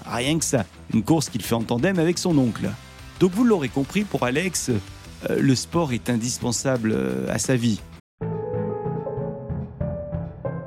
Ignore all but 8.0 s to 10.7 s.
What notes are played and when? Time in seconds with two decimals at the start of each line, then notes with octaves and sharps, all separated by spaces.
8.21 A2 E3 G#3 A4
8.32 G#4
8.42 B4
8.53 A2 E3 G#3 A4
8.69 G#4
8.85 C3 E3 A3 G#4
8.95 A4
9.06 C5
9.17 C3 E3 A3 C#5
9.49 E2 C#3 F3 G#3
9.80 E2 C#3 F3 G#3 D5
10.12 F2 C3 E3
10.45 C3 E3 C5